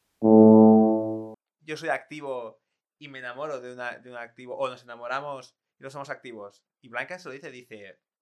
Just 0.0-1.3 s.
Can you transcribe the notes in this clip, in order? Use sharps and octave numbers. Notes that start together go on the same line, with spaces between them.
A2